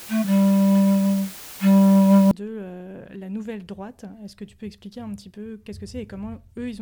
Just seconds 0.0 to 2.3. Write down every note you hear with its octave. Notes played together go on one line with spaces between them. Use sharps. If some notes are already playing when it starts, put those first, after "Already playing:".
A3
G3
G3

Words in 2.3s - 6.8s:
de la nouvelle droite. Est-ce que tu peux expliquer un petit peu qu'est-ce que c'est et comment eux, ils